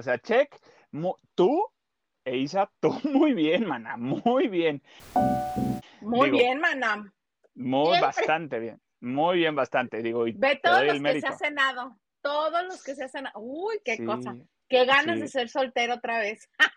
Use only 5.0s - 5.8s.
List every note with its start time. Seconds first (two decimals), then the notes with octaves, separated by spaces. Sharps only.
5.16 C2 B2 A3 C4 D5 F#5
5.56 C2 B2 A3 C4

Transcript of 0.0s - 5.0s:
O sea, check. Tú e Isa, tú muy bien, mana. Muy bien.